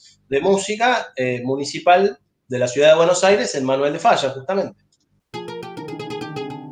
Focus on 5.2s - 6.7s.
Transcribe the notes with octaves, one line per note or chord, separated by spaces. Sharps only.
F3 G#4
A#4
G4
D#3 A#4
G#4
D#3
G#4
D#3
G#4
D#3 G4
D3
C3 G#4
D3
G#4